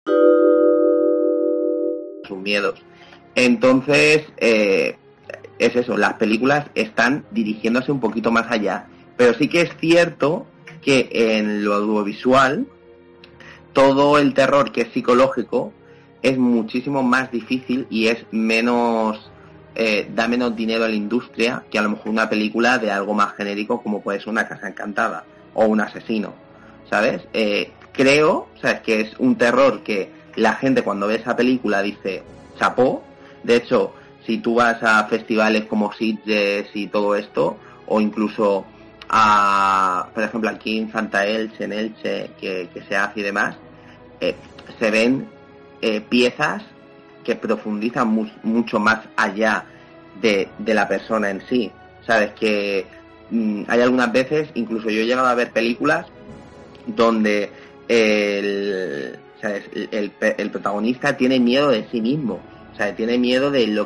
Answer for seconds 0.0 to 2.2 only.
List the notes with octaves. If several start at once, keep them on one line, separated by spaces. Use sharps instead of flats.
D#4 F4 G4 B4 D5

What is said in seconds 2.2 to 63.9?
sus miedos. Entonces, eh, es eso, las películas están dirigiéndose un poquito más allá. Pero sí que es cierto que en lo audiovisual, todo el terror que es psicológico es muchísimo más difícil y es menos, eh, da menos dinero a la industria que a lo mejor una película de algo más genérico como puede ser una casa encantada o un asesino, ¿sabes? Eh, creo, ¿sabes? Que es un terror que la gente cuando ve esa película dice, chapó. De hecho, si tú vas a festivales como Sitges y todo esto, o incluso a, por ejemplo, aquí en Santa Elche, en Elche, que, se hace y demás, eh, se ven eh, piezas que profundizan mucho más allá de, de, la persona en sí. Sabes que mm, hay algunas veces, incluso yo he llegado a ver películas donde el, el, el, protagonista tiene miedo de sí mismo, o sea, tiene miedo de lo